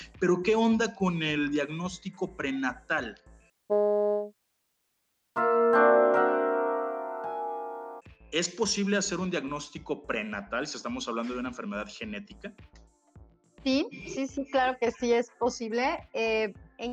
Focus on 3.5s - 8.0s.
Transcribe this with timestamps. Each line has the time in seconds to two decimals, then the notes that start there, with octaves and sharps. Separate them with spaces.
3.71 G#3
5.36 A#3 F4 E5
5.73 C4 D4 F#4
6.14 A#4 E5 F#5
7.24 G#5